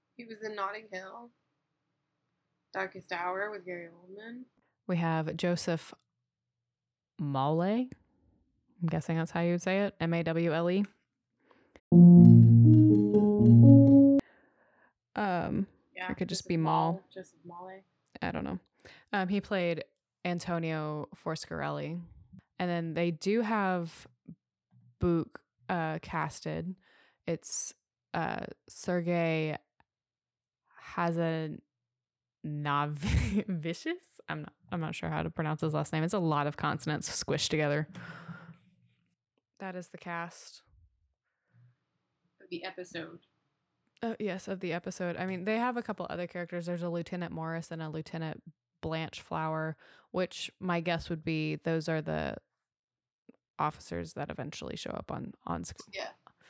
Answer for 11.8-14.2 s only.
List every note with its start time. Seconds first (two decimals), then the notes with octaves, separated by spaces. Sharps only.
11.92 F3
12.16 A#2
12.41 A#2
12.65 D#4
12.90 G#3
13.14 G#3
13.38 A#2
13.63 C#4
13.87 C#4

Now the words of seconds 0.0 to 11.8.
He was in Notting Hill. Darkest Hour with Gary Oldman. We have Joseph Mawle. I'm guessing that's how you would say it. M A W L E.